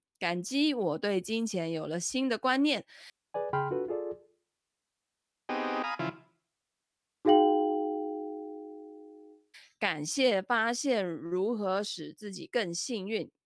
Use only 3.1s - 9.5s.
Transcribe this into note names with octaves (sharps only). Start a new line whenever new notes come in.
G#4 B4 D5 G#5
C#3 G#4 G5 B5 C6 F6
D4 F4 F#4 A4 B4
F4 G#4 A4 D5
B3 C4 D#4 G4 G#4
F5 G#5 A#5 B5 D#6
C#3 E3 F3 E4 F4
D#4 F#4 G#4 F5 G5 F#7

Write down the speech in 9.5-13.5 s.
感谢发现如何使自己更幸运，